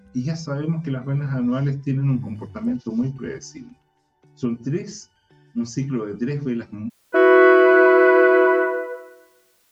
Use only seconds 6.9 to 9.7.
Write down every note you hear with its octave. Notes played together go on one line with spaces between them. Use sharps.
E4 F#4 B4